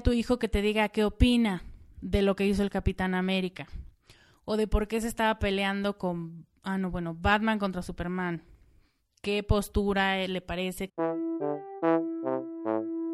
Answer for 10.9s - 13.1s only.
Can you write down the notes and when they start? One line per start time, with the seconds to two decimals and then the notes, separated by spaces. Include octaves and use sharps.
10.98 E3 E4
11.41 D3 G4
11.82 E3 E4
12.24 C3
12.65 A2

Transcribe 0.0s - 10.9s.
a tu hijo que te diga qué opina de lo que hizo el Capitán América. O de por qué se estaba peleando con, ah, no, bueno, Batman contra Superman qué postura le parece